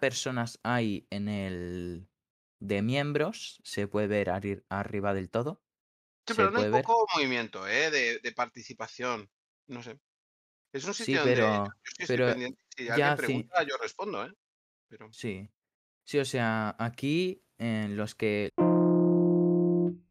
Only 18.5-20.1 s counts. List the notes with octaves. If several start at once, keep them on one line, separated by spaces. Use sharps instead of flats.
F3 D#4 F4